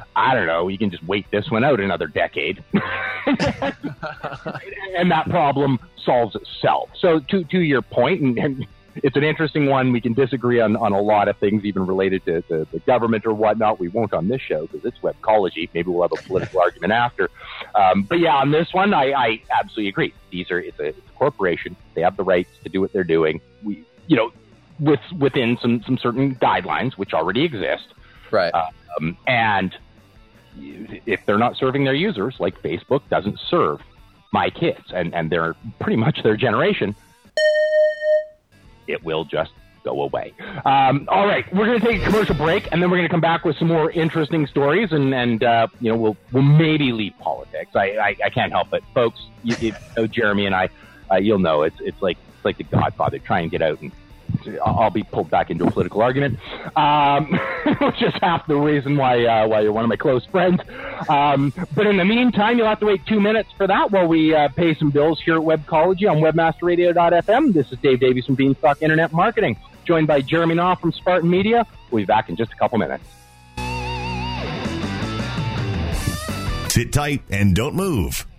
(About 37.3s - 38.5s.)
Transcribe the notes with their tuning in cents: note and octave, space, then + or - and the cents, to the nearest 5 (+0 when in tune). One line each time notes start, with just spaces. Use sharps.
D#5 -25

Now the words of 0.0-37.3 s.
I don't know. You can just wait this one out another decade. and that problem solves itself. So to, to your point, and, and it's an interesting one. We can disagree on, on a lot of things, even related to, to the government or whatnot. We won't on this show because it's webcology. Maybe we'll have a political argument after. Um, but yeah, on this one, I, I absolutely agree. These are it's a, it's a corporation. They have the rights to do what they're doing. We, you know, with within some some certain guidelines which already exist. Right. Um, and if they're not serving their users, like Facebook doesn't serve my kids and, and they're pretty much their generation,